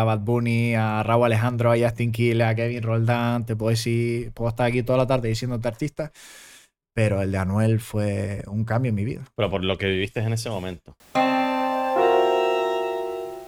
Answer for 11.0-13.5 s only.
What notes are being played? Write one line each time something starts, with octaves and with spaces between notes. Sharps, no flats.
C4 C5 D5 D#5 A5
F4 F#4 A#4 E5 A#5